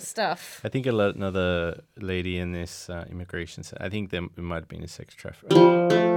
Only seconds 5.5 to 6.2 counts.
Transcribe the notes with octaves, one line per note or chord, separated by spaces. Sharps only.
F3 G3
A3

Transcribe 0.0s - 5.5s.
stuff. I think another lady in this uh, immigration. I think there might have been a sex traffic.